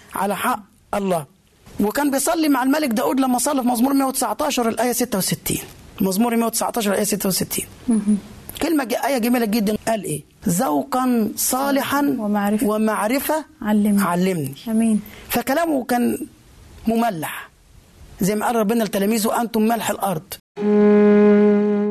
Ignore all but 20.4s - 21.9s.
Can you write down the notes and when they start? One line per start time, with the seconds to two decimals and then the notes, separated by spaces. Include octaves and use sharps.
20.61 G#3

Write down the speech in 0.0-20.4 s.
على حق الله. وكان بيصلي مع الملك داود لما صلى في مزمور 119 الآية 66 مزمور 119 الآية 66 كلمة آية جميلة جدا. قال إيه؟ ذوقا صالحا ومعرفة. ومعرفة. علمني. علمني. آمين. فكلامه كان مملح. زي ما قال ربنا لتلاميذه أنتم ملح الأرض